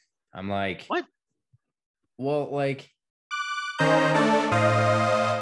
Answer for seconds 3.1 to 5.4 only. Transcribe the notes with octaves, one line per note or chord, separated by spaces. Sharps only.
D6 F#6
D#3 C#4 C5 D#5 A#5 G6
A3 D4 A4 D5
A2 C5 D#5 F5 D#6